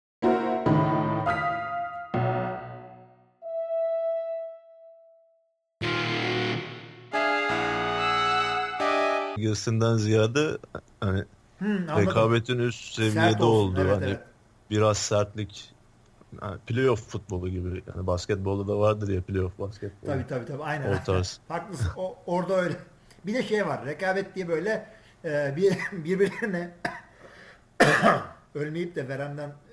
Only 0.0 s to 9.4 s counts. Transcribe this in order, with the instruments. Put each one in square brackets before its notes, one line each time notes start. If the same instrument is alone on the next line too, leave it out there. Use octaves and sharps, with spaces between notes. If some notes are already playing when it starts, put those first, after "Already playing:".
[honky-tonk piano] A#3 E4 F#4 A#4 C5
C#2 A2 D#3 D#4 B5
F5 D#6 F6 B6
B1
[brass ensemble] E5
[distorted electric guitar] A#2 D#3 [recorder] F4
[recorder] F#4
[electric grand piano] D4 E5 [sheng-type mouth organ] G#4 [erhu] F5 [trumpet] G#5
[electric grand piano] A#1 E4 [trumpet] F#5
[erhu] E6
[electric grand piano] D4 G4 [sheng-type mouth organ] D#5 E5 G#5 [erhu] D6